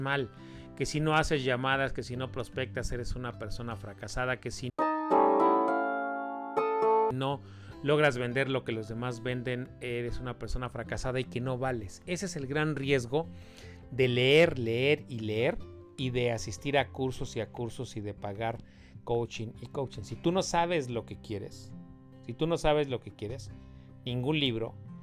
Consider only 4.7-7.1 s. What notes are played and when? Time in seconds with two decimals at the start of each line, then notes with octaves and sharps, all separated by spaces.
4.78 D#4 D#5 A5
5.10 G3 A3 C#4 D#4
5.40 E4 F#5
5.68 F5
6.57 A4 A5 D#6
6.82 A3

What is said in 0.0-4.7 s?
mal, que si no haces llamadas, que si no prospectas eres una persona fracasada, que si